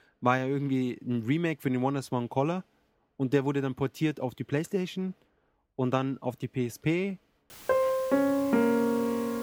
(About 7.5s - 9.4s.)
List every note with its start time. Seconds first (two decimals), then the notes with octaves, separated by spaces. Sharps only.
7.69 C5
8.11 C#4
8.53 A#3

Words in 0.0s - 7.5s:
war ja irgendwie ein Remake für den WonderSwan Collar und der wurde dann portiert auf die Playstation und dann auf die PSP,